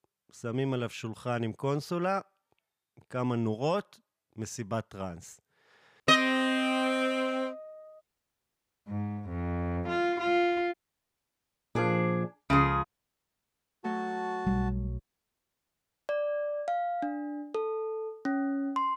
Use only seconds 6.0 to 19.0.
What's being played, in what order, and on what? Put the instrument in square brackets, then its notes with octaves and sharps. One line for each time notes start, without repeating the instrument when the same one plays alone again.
[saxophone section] C4 [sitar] D#5
[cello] G#2
F2
F4
F4
[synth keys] A#2 F3 [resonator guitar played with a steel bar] D4 G#4
[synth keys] C#2 [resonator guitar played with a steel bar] C#3 F3 G#4
[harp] F#3 A3 [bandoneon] F#4 A5
[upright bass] B1 [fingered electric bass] G3
[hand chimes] D5
F5
D4
A4
C#4
C6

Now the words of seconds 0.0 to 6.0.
שמים עליו שולחן עם קונסולה, כמה נורות, מסיבת טראנס.